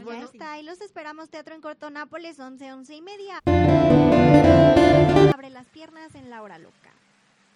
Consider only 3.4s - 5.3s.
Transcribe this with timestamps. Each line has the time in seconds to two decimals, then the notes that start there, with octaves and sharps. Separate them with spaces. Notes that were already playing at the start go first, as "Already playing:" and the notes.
3.47 F2 D4 F4
3.64 D3 C4 E4
3.80 F2
3.90 B3 D4
3.96 D3
4.11 F2 D4 F4
4.28 D3
4.34 D4
4.44 F2 C4 E4
4.60 D3
4.76 F2 D4 F4
4.93 D3
5.09 D4 F4
5.16 G4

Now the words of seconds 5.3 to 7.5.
Abre las piernas en la hora loca.